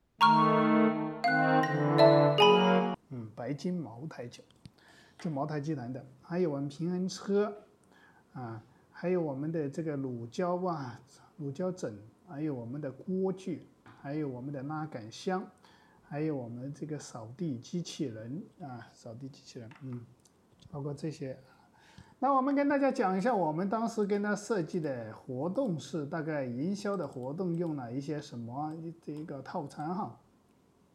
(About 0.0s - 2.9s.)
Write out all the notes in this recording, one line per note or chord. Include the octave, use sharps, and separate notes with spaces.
D#3 A3 A#5 C#6 F6
D#3 C4 F5 F#6
D3 E3 A#6
D5 E5 A5
F#3 A#3 G#4 G#5 B5